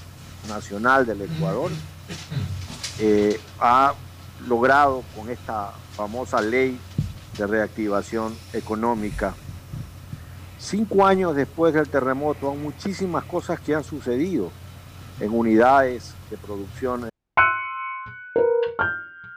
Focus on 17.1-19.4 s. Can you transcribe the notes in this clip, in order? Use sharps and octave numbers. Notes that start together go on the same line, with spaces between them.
C6 E6 F#6 C#7 D#7
A#4 B4
F6 G6